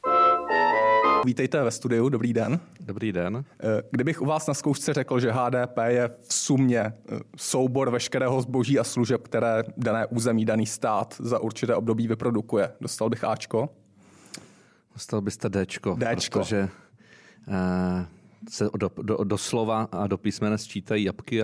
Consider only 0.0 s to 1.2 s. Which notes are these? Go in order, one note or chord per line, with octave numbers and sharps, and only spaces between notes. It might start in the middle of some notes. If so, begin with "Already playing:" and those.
D2 F4 C5 C6 E6
E2 A5 A#5
A2 B5
C#2 A4 C6 D#6